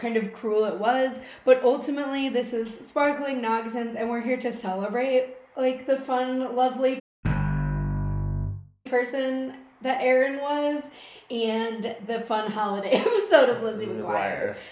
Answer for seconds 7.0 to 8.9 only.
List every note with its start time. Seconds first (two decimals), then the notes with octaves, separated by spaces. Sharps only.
7.25 G1 G2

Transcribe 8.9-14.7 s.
person that Aaron was and the fun holiday episode of Lizzie McGuire.